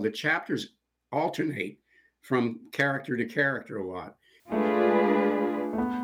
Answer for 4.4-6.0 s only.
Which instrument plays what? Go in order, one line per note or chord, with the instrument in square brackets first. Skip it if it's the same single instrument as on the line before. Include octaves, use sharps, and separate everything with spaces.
[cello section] G#3 D4 F4 G#4 B4 [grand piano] A3
[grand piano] A3
B3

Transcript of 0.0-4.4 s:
The chapters alternate from character to character a lot